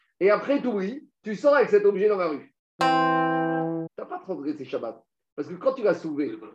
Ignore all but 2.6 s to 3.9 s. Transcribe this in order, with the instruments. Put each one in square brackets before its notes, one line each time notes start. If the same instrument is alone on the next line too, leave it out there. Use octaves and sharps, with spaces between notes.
[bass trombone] E3 [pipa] C4